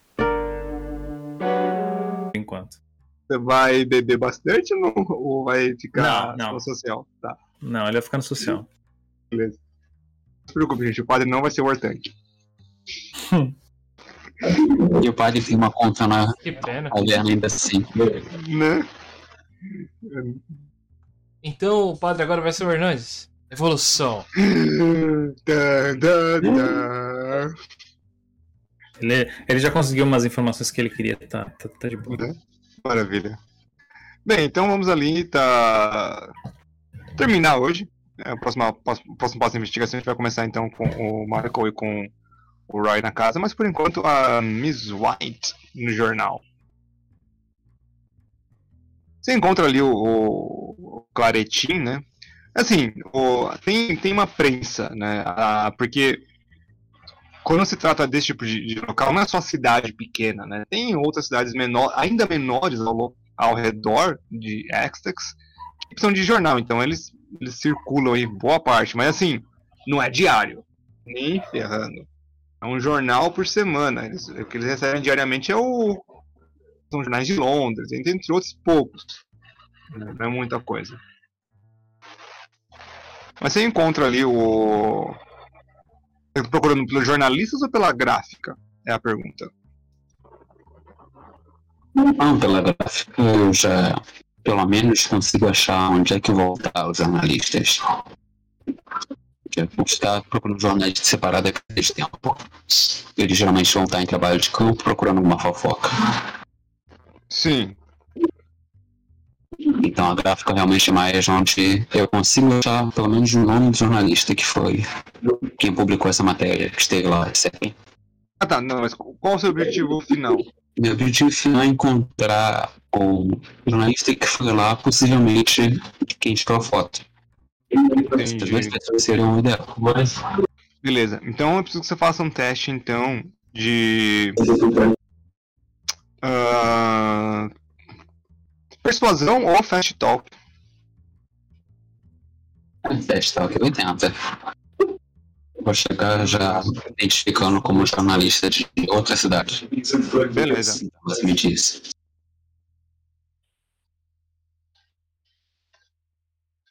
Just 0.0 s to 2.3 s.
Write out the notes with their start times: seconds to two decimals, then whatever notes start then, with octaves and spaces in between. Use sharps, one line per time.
0.19 G1 D3 D4 A#4 D5
1.40 F#3 D4 F#4 G4 B4 C#5 F#5
1.74 G#3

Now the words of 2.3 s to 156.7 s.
enquanto. Você vai beber bastante ou, não, ou vai ficar Não, não. no social? Tá, Não, ele vai ficar no social. beleza. Não se preocupe, gente. O padre não vai ser importante. E o padre tem uma conta na Que pena. ainda assim. Né? Então o padre agora vai ser o Hernandes. Evolução. Ele, ele já conseguiu umas informações que ele queria, tá, tá, tá de boa. Maravilha. Bem, então vamos ali tá terminar hoje. É, o próximo, próximo, passo da investigação a gente vai começar então com o Michael e com o Roy na casa, mas por enquanto a Miss White no jornal. Você encontra ali o, o, Claretin, né? Assim, o- tem, tem uma prensa, né? Ah, porque quando se trata desse tipo de, de local, não é só cidade pequena, né? Tem outras cidades menor, ainda menores ao, ao redor de Extex que são de jornal, então eles, eles circulam aí boa parte, mas assim, não é diário, nem ferrando. É um jornal por semana. Eles, o que eles recebem diariamente é o. São jornais de Londres, entre outros poucos. Não é muita coisa. Mas você encontra ali o. Procurando pelos jornalistas ou pela gráfica? É a pergunta. Não, pela gráfica eu já pelo menos consigo achar onde é que vão estar os jornalistas. Que é estar procurando jornais separados aquele tempo. Eles geralmente vão estar em trabalho de campo procurando alguma fofoca. Sim. Então a gráfica realmente é mais onde eu consigo achar pelo menos o nome do jornalista que foi quem publicou essa matéria, que esteve lá, etc. Ah tá, não, mas qual o seu objetivo final? Meu objetivo final é encontrar o jornalista que foi lá, possivelmente quem tirou a foto. Essas duas pessoas seriam o ideal. Beleza, então eu preciso que você faça um teste então de. ah, persuasão ou fast talk. Teste tal que 80. Vou chegar já identificando como jornalista de outra cidade. Beleza. Você me disse.